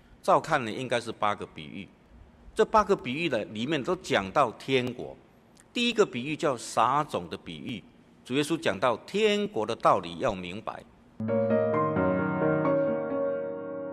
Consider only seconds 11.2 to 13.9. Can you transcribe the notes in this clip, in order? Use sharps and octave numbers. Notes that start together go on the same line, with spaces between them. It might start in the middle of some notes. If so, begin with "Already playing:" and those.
Already playing: A2
A#3 C#5
A#3 D#5
D#3 C6
F#2 C6
D#3
D#3
C#4 C#6
A#3
C#4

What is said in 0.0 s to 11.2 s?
照看呢，应该是八个比喻。这八个比喻呢，里面都讲到天国。第一个比喻叫撒种的比喻，主耶稣讲到天国的道理要明白。